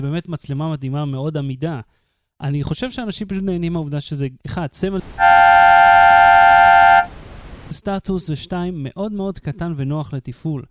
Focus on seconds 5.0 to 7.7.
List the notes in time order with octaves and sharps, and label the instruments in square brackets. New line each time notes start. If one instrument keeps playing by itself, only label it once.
[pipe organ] F5 G5 A5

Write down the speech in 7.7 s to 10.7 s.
סטטוס, ושתיים, מאוד מאוד קטן ונוח לתפעול.